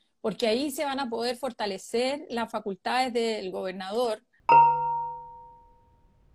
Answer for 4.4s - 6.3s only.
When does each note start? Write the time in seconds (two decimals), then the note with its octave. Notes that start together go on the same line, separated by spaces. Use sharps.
4.49 B4 A#5